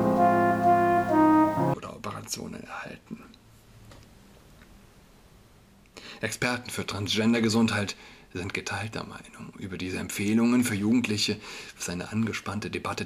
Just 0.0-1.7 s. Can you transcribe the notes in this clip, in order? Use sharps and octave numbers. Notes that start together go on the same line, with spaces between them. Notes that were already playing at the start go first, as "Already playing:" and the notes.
Already playing: A2 F3 G#3 C4
F4
F4
D#4
C#3 F3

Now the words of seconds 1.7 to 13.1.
oder Operationen erhalten. Experten für Transgender-Gesundheit sind geteilter Meinung über diese Empfehlungen für Jugendliche, was eine angespannte Debatte